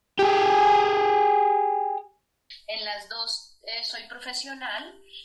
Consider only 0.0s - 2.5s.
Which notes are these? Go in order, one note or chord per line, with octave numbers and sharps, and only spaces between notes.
G4 G#4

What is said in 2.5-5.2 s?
en las dos eh, soy profesional,